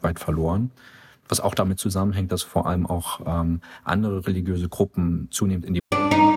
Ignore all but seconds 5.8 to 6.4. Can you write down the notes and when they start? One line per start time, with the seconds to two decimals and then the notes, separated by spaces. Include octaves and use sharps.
5.92 D4
6.11 D#4